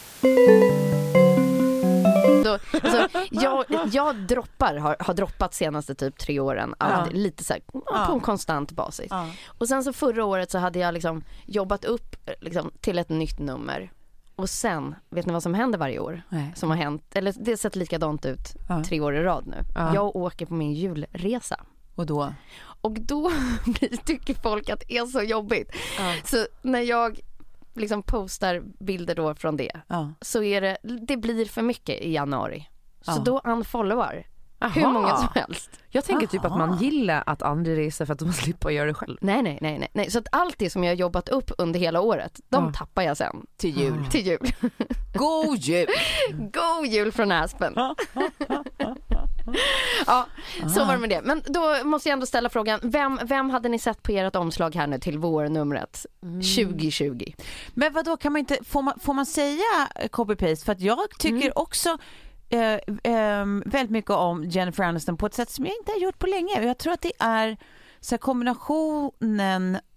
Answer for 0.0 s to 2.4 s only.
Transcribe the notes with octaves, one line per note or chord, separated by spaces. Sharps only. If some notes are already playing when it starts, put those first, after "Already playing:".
C4 C5
B4
G3 A4
B4
D3
D3
F#3 C5
C4
C4
F#3
G3 E5
D5
D4 C5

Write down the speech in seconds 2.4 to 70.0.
Då, alltså, jag, jag droppar, har, har droppat senaste typ tre åren. Alltid, Lite så här, Ja. på en konstant basis. Ja. Och sen så förra året så hade jag liksom jobbat upp liksom, till ett nytt nummer. Och sen, vet ni vad som händer varje år? Nej. Som har hänt, eller det har sett likadant ut Ja. tre år i rad nu. Ja. Jag åker på min julresa. Och då? Och då tycker folk att det är så jobbigt. Så när jag liksom postar bilder då från det Ja. så är det, det blir för mycket i januari. Så Ja. då unfollowar hur Aha. många som helst. Jag tänker typ att man Aha. gillar att andra reser för att man slipper göra det själv. Nej, nej, nej, nej, nej. Så att allt det som jag har jobbat upp under hela året, de Ja. tappar jag sen Till jul. till jul. God jul! God jul från Aspen. ja, så var det med det. Men då måste jag ändå ställa frågan, vem, vem hade ni sett på ert omslag här nu till vårnumret 2020? Men vad då kan man inte, får man, får man säga copy-paste? För att jag tycker också eh, ehm, väldigt mycket om Jennifer Aniston på ett sätt som jag inte har gjort på länge. Jag tror att det är så här, kombinationen